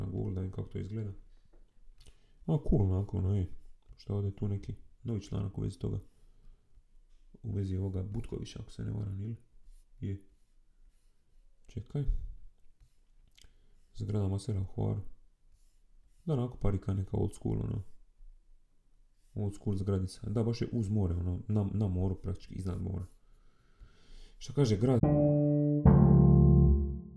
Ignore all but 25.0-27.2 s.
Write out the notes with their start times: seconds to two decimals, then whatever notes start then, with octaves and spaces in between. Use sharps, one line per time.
25.03 D3
25.85 C#2 F3 G3 A3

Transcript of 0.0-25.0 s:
na Google da vidim kako to izgleda. A cool, onako, no, Šta ovdje tu neki novi članak u vezi toga u vezi ovoga Butkovića, ako se ne varam, ili? Je. Čekaj. Zgrada Masera u Hvaru. Da, onako parika neka old school, ono. Old school zgradica. Da, baš je uz more, ono, na, na moru, praktički iznad mora. Što kaže, grad